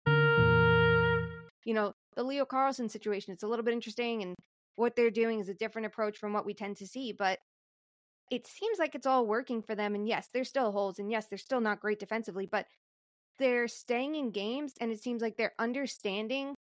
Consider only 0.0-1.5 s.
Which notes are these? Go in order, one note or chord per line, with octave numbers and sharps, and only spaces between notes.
D3 C#4 A#4
F2 A#2 E3